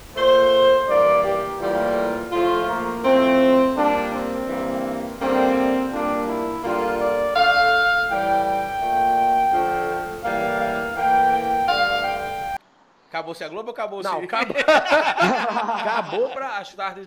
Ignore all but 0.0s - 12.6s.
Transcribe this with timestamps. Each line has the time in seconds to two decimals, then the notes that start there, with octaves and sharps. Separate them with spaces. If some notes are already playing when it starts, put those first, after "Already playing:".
0.15 A#2 A3 C5
0.88 G2 E3 A#3 D5
1.24 G4
1.60 A2 E3 G3 A#3 F4
2.31 A2 F3 A3 F4
2.67 A#3
3.05 A2 F3 A3 C4
3.76 A#2 G3 A#3 D4
4.13 C4
4.48 G2 E3 A#3
5.20 D3 G3 A#3 C4
5.91 A#2 G3 A#3 D4
6.28 E4
6.64 D3 G3 A#3 F4
7.00 D5
7.36 D3 A3 F5
8.08 A2 E3 G3 G5
8.44 G5
8.80 A#2 A3
9.52 D3 F3 A3
10.24 A2 E3 G3 A#3 F5
10.60 F5
10.97 A2 E3 A#3 G5
11.33 G5
11.68 G2 D3 A3 F5
12.04 G5